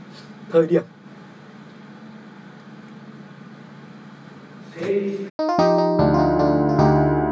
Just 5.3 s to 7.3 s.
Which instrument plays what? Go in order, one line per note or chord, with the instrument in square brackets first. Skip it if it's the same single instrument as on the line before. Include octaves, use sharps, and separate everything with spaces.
[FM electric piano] D#4
F4
[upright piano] F3 [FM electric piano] D#4 G4
[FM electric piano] D#4
[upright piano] D2 [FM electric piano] D4
[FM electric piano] F4
D#4
[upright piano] D3 [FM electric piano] D4 F4
[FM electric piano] F4
[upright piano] D2 [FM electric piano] D#4 G4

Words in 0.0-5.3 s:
thời điểm.